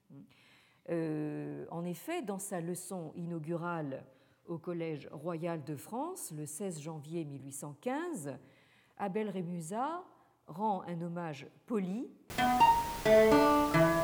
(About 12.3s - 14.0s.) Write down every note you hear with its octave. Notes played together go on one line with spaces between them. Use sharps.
B3
A#5
A3
D4
E3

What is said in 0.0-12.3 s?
en effet, dans sa leçon inaugurale au Collège royal de France, le 16 janvier 1815, Abel Rémusat rend un hommage poli